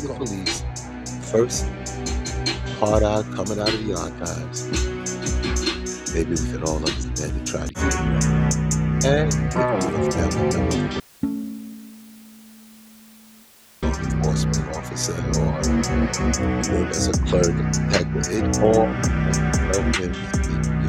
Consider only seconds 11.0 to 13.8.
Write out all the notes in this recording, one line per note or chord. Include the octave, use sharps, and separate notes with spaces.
A3 C#4